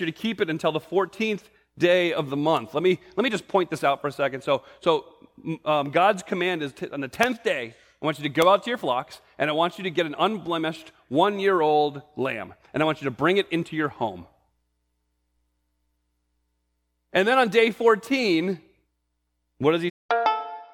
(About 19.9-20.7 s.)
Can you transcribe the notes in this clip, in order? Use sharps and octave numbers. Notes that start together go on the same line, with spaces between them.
A#3
A4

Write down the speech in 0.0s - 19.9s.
You're to keep it until the 14th day of the month. Let me, let me just point this out for a second. So, so um, God's command is t- on the 10th day, I want you to go out to your flocks, and I want you to get an unblemished one year old lamb, and I want you to bring it into your home. And then on day 14, what does he